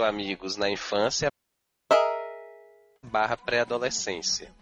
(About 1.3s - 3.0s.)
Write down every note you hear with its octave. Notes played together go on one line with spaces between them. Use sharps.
G#4 A#4 D#5 E5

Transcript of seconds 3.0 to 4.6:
barra pré-adolescência.